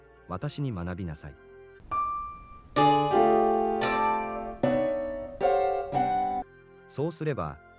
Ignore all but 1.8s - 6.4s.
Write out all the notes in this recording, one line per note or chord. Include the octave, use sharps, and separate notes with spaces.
D6
D3 G#4 D5
A3 F4 G4
C4 D5 A5
B3 D4 D#4 C#5 D5 E5
G4 A4 C5 C#5 F5 F#5
G3 B3 C4 D4 F5 F#5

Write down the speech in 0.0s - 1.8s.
私に学びなさい。